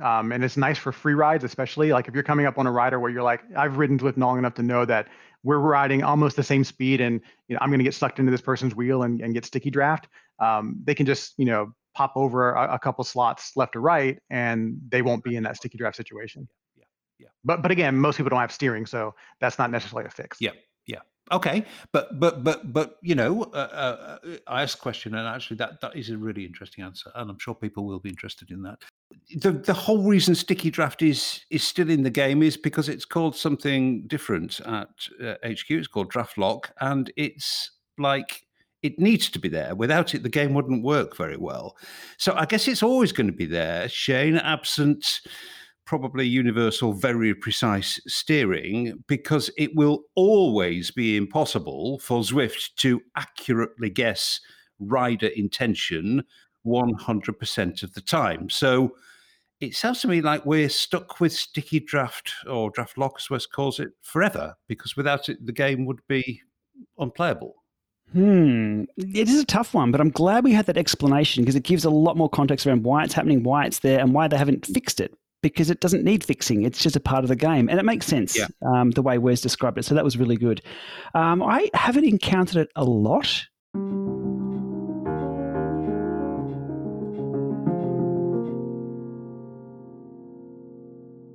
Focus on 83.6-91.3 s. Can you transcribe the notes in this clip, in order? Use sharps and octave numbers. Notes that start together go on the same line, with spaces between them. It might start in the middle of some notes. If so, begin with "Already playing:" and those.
G3
G3
C2
C2
G3
G3
D#4
D#4
D#2
C#4
C#4
D#2
D#3
G#3
F4
C#4
C#3
C#3
D#4
G#3
G#3
C#3
C#3
G#3
F3
C3
F3
C3
A#3
C3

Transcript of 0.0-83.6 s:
Um, and it's nice for free rides, especially like if you're coming up on a rider where you're like, I've ridden with long enough to know that we're riding almost the same speed and you know I'm going to get sucked into this person's wheel and, and get sticky draft. Um, they can just you know pop over a, a, couple slots left or right, and they won't be in that sticky draft situation. Yeah, yeah. But but again, most people don't have steering, so that's not necessarily a fix. Yeah, yeah. Okay, but but but but you know, uh, uh, I asked a question, and actually that that is a really interesting answer, and I'm sure people will be interested in that. The the whole reason sticky draft is is still in the game is because it's called something different at uh, HQ. It's called draft lock, and it's like it needs to be there. Without it, the game wouldn't work very well. So I guess it's always going to be there. Shane, absent probably universal, very precise steering, because it will always be impossible for Zwift to accurately guess rider intention 100% of the time. So it sounds to me like we're stuck with sticky draft or draft lock, as Wes calls it, forever, because without it, the game would be unplayable. Hmm. It is a tough one, but I'm glad we had that explanation because it gives a lot more context around why it's happening, why it's there, and why they haven't fixed it. Because it doesn't need fixing; it's just a part of the game, and it makes sense yeah. um, the way Wes described it. So that was really good. Um, I haven't encountered it a lot,